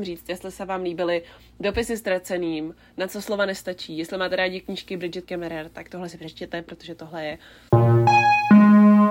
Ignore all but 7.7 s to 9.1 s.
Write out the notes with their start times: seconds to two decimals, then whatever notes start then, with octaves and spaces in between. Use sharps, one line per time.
7.73 A#2
8.07 G#5
8.51 G#3